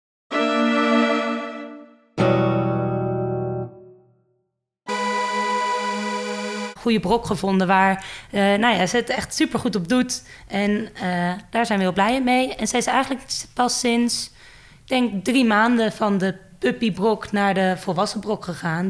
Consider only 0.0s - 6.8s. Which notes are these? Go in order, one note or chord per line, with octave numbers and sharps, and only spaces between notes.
A#3 D4 E5
E2 B2 F#3 G3 F#4 D#5
G#3 B4 B5 D7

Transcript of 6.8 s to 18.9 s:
goede brok gevonden waar nou ja, ze het echt super goed op doet. En daar zijn we heel blij mee. En zij is eigenlijk pas sinds denk drie maanden van de puppybrok naar de volwassen brok gegaan.